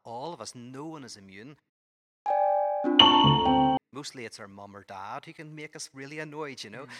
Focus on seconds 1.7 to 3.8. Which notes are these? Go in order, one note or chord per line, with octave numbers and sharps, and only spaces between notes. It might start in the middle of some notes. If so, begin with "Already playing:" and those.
D5 G5 G#5
C4 D4 F4
A5 A#5 C#6 F#7
D2
C4 G5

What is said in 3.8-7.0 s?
Mostly it's our mum or dad who can make us really annoyed, you know?